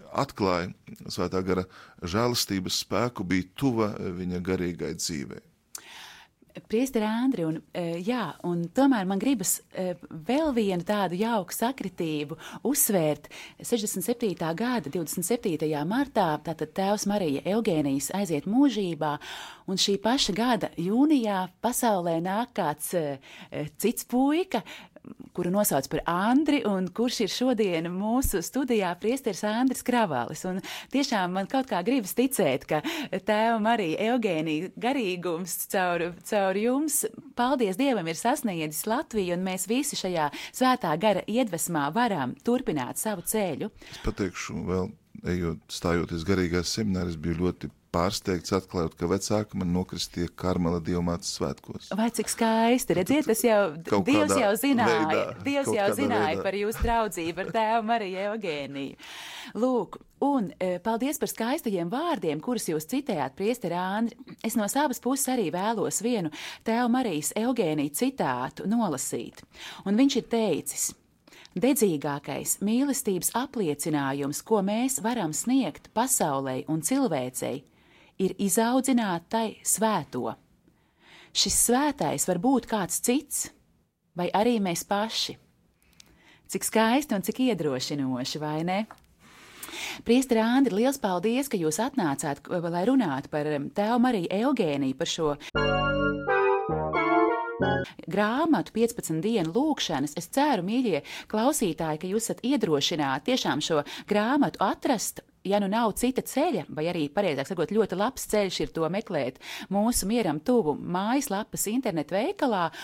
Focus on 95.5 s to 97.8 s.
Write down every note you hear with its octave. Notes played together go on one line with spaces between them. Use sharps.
G1 D3 C#5 F6
G4 A4 B4 G5 D#6
D#2 D#3
E4 F4 A4 F5 C6 C#6
A#4
F2 C3 F#3 C#4 F#6 G#6